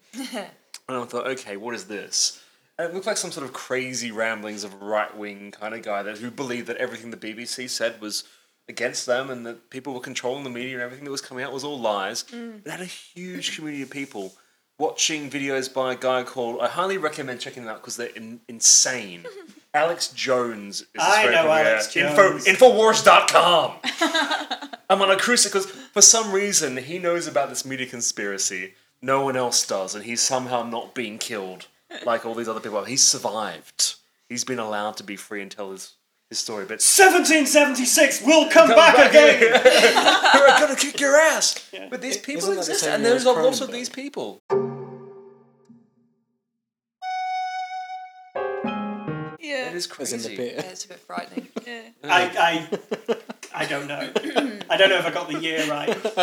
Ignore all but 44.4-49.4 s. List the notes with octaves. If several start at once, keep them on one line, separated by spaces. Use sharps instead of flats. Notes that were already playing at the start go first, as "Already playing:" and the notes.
C#3 G3 A#3 G4 C5 A5
F#5
G4 G#4 C5 C#5 F#5
G#3 C#5 G#5 E6 D#7 G7
D#3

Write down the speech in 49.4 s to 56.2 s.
Yeah. it is As in crazy. the Yeah, bit. it's a bit frightening. I, I, I don't know. I don't know if I got the year right.